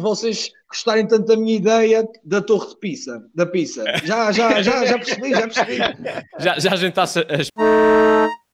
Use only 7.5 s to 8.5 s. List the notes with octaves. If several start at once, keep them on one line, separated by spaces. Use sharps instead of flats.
A3 D#4 A4 A#5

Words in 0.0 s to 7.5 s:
de vocês gostarem tanto da minha ideia da torre de pizza, da pizza. Já, já, já, já percebi, já percebi. Já, já juntaste as